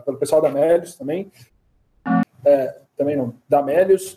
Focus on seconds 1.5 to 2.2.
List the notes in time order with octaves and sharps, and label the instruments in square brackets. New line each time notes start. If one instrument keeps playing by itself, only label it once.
[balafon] F3 A3 C4